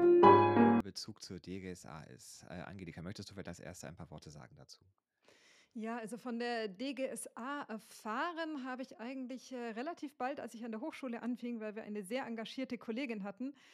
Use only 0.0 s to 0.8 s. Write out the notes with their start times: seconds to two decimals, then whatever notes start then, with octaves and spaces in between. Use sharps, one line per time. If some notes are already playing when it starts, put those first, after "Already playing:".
Already playing: F4
0.23 G#2 G#5 B5
0.56 A#3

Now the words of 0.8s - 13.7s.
Bezug zur DGSA ist. Äh, Angelika, möchtest du vielleicht als Erste ein paar Worte sagen dazu? Ja, also von der DGSA erfahren habe ich eigentlich äh, relativ bald, als ich an der Hochschule anfing, weil wir eine sehr engagierte Kollegin hatten,